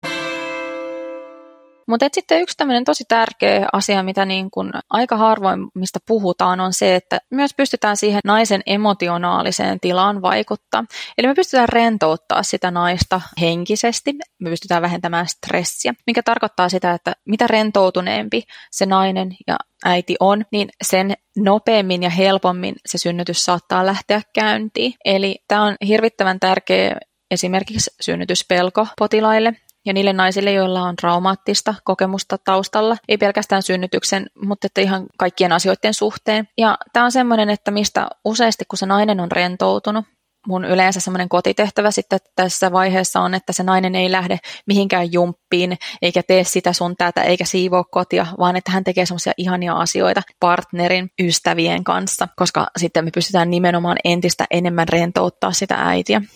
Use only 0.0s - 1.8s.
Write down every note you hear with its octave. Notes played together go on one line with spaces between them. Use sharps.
D4 E4 C5